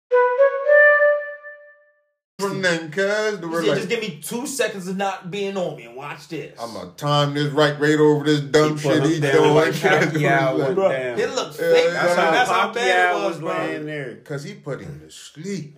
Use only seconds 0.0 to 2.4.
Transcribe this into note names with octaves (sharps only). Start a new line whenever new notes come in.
B4
C#5
D5